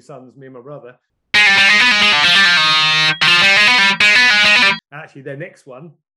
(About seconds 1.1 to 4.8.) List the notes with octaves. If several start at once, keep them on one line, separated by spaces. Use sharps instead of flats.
G#3
G3
G3
G#3
B3
G#3
G#3
D3
F3
G3
F3
D#3
D#3
F3
G3
G#3
B3
G3
G#3
B3
G#3
G#3
B3
G3